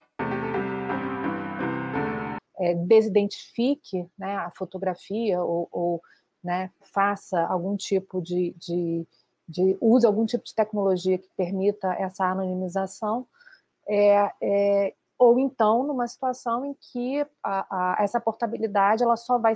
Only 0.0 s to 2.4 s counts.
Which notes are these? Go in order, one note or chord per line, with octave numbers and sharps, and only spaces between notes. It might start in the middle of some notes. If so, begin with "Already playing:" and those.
E2 C3 A3 A4
G4
A4
C2 C3 G3 G4
A1 G2 G3 C4 G4
G1 G2 E3
C2 C3 E3 C4
E1 E2 D3 A3 A4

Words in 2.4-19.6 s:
é, desidentifique né, a fotografia ou, ou né, faça algum tipo de, de, de, use algum tipo de tecnologia que permita essa anonimização, é, é, ou então numa situação em que a, a, essa portabilidade ela só vai